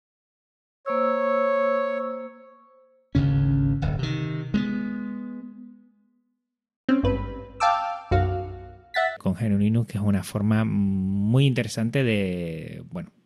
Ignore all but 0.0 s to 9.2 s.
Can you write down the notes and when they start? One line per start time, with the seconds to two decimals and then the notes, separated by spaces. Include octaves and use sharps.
0.86 A#3 C5 C#5 E6
3.15 G#1 D2 C#3 C#4
3.82 D1 G1
3.99 C3 D#3
4.54 G#3 A#3 B3
6.89 C4 C#4
7.03 G#1 G2 B4
7.60 F5 G5 A5 D6 E6
8.11 B1 F#2 F#4 F5
8.94 E5 F#5 A6 B6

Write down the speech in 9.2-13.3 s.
con Genuinus, que es una forma muy interesante de, bueno,